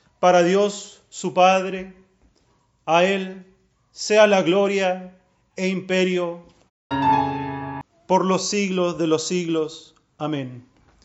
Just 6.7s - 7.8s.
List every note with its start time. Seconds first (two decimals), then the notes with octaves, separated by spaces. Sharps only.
6.91 C#3 A#5
7.02 A5
7.07 F2
7.13 G#5